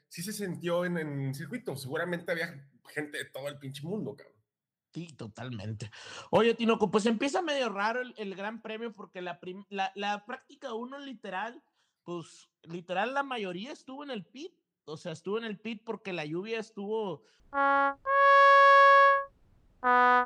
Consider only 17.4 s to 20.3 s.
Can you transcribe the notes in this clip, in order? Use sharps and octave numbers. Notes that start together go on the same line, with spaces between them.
C#4
C#5
B3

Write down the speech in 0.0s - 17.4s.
Sí se sintió en, el circuito. Seguramente había gente de todo el pinche mundo, cabrón. Sí, totalmente. Oye, Tinoco, pues empieza medio raro el, Gran Premio porque la, la, práctica uno literal, pues literal la mayoría estuvo en el pit. O sea, estuvo en el pit porque la lluvia estuvo